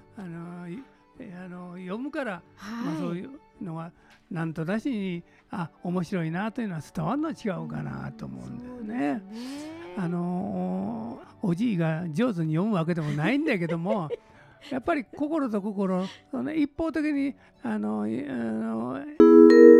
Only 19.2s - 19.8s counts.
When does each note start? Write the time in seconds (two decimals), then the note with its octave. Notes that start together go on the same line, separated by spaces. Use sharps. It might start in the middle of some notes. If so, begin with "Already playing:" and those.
Already playing: B3 E4 G#4
19.50 A#4